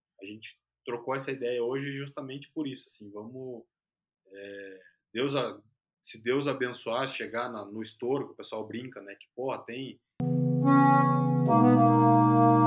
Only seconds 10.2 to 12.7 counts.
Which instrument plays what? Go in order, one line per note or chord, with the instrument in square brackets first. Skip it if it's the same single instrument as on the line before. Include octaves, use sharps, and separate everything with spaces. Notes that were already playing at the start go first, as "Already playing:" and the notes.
Already playing: [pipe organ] C#3 E3 B3
[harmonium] C#4
[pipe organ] B2 G#3 D#4 [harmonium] A#3
[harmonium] B3
A#3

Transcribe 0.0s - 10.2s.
a gente trocou essa ideia hoje justamente por isso, assim, vamos é, Deus se Deus abençoar, chegar na, no estouro, que o pessoal brinca, né, que porra, tem